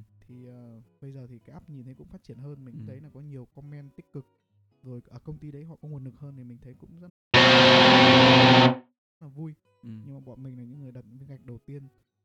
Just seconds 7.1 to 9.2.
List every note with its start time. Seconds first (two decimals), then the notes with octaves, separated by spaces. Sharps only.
7.34 B2 C4